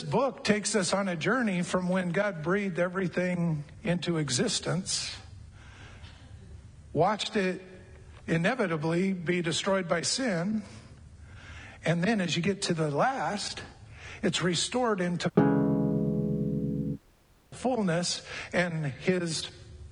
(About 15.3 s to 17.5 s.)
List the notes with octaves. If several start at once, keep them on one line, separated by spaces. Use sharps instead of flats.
D2 C#3 E3 G#3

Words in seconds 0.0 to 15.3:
book takes us on a journey from when God breathed everything into existence, watched it inevitably be destroyed by sin, and then as you get to the last, it's restored into